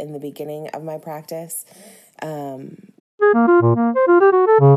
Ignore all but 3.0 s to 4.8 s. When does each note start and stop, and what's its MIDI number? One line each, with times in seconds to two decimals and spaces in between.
3.21 3.31 68
3.34 3.43 58
3.48 3.61 65
3.62 3.71 46
3.76 3.90 58
3.95 4.07 72
4.08 4.17 65
4.21 4.29 67
4.32 4.44 66
4.47 4.55 69
4.60 4.74 49